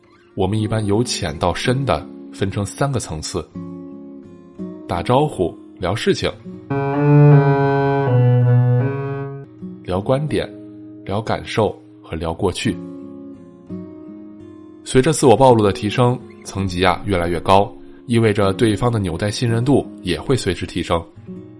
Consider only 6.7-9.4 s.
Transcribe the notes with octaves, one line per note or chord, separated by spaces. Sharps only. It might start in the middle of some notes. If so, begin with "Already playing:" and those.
Already playing: C#3
D3
C#3
B2
B2
C#3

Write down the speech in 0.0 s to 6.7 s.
我们一般由浅到深的分成三个层次：打招呼、聊事情、